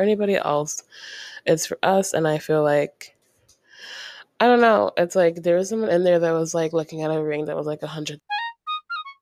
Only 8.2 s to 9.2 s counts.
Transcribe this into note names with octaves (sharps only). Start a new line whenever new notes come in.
G#5
A#5
D#6
F6
D#6
C#6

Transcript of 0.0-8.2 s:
anybody else. It's for us and I feel like I don't know. It's like there was someone in there that was like looking at a ring that was like a hundred